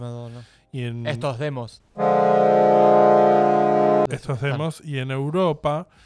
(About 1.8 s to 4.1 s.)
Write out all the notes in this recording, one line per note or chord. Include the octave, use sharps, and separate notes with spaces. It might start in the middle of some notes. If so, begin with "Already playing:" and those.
D3 F3 G#3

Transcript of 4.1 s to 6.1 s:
de estos demos. Y en Europa